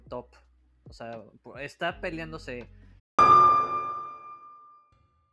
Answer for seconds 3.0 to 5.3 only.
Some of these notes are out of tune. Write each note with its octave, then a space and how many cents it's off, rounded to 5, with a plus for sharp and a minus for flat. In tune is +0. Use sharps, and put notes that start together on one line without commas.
D6 +25